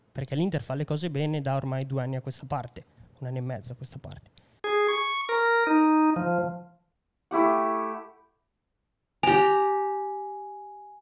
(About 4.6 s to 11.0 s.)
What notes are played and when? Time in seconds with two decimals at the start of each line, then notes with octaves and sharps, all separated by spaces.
4.64 G#4
4.88 C#6
5.29 A#4
5.67 D#4
6.16 F3
7.31 A3 E4 G4 F#5
9.23 G4 G#5 A#5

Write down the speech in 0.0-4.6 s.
Perché l'Inter fa le cose bene da ormai due anni a questa parte, un anno e mezzo a questa parte.